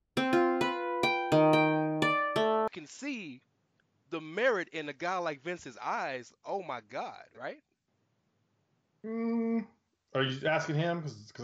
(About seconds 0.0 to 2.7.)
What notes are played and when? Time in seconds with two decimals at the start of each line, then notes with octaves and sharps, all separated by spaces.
0.17 C4
0.33 F4
0.61 B4
1.03 G5
1.32 D#3
1.53 G5
2.02 D5
2.36 A3